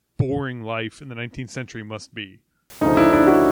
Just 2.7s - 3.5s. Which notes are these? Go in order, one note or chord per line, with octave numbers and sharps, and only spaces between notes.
D2 C#3 F3 D#4
D4 E4
D4 E4
E4 F#4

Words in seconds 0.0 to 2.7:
boring life in the 19th century must be.